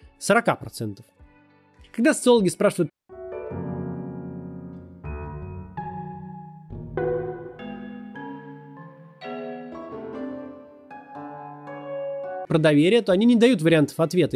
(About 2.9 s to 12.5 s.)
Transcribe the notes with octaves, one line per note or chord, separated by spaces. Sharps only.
F#4 E5
A4 B4 D5
F2 C#3 F#3 A#3
D2 D#7
F#2
D#3 F#3 G#5
G1 A#2 D#3
F4 F#4 B4
G#3 B3 B4
D3 C#4
E3
B3 G#4 C5 D5 E5 F#5
E4 C#6
C3 A3
C4 D4 D5
G#5
D3
C#5
F#4